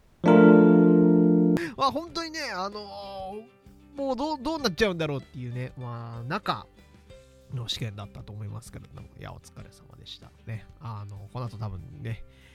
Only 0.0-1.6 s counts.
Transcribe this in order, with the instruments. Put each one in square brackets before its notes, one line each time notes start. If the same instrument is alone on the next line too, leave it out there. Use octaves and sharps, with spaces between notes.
[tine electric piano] F3 A3 D4 F4 A#4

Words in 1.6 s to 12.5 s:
まあ本当にね、あの、もうどうなっちゃうんだろうっていうね、まあ中、の試験だったと思いますけれども、いや、お疲れ様でした。ね。あの、この後多分ね、